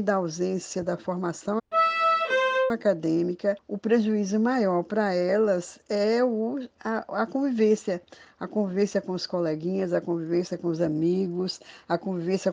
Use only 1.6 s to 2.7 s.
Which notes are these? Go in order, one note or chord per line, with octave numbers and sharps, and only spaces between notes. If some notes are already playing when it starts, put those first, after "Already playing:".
E5
C5